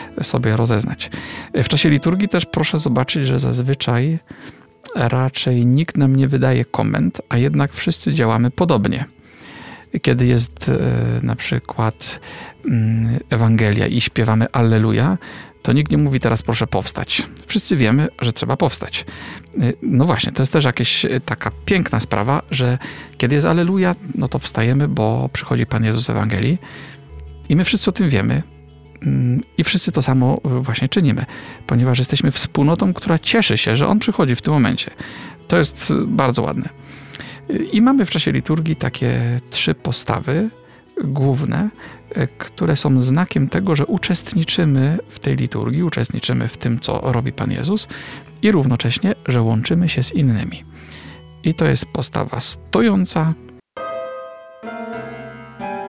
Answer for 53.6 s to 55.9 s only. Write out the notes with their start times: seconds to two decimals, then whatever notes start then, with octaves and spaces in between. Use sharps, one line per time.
53.77 C5 E5 D#6
54.63 A3 A#3 F5
54.93 C2
55.59 G3 G5 G#5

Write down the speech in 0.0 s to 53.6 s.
sobie rozeznać. W czasie liturgii też proszę zobaczyć, że zazwyczaj raczej nikt nam nie wydaje komend, a jednak wszyscy działamy podobnie kiedy jest e, na przykład mm, Ewangelia i śpiewamy Alleluja, to nikt nie mówi teraz proszę powstać. Wszyscy wiemy, że trzeba powstać. E, no właśnie, to jest też jakaś e, taka piękna sprawa, że kiedy jest Alleluja, no to wstajemy, bo przychodzi Pan Jezus Ewangelii i my wszyscy o tym wiemy. I wszyscy to samo właśnie czynimy, ponieważ jesteśmy wspólnotą, która cieszy się, że On przychodzi w tym momencie. To jest bardzo ładne. I mamy w czasie liturgii takie trzy postawy główne, e, które są znakiem tego, że uczestniczymy w tej liturgii, uczestniczymy w tym, co robi Pan Jezus i równocześnie, że łączymy się z innymi. I to jest postawa stojąca,